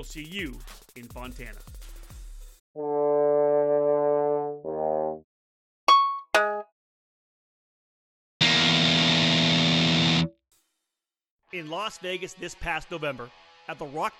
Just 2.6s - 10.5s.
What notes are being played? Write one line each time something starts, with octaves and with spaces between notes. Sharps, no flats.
D3
D#2
C#6
G#3
E2 A#3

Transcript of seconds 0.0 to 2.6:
see you in Fontana.